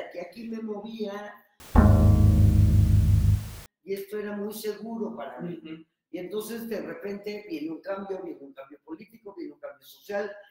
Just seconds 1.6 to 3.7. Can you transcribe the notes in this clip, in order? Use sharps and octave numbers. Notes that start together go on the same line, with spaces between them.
G1 D#2 G#2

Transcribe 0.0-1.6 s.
aquí a aquí me movía